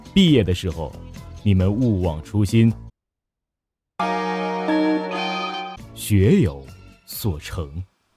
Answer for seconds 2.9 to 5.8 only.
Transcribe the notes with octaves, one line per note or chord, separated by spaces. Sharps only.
F#3 D#4 A#4 F5 G#5 D6
D#4 A#4 A5 G#6
F4 G5 D#6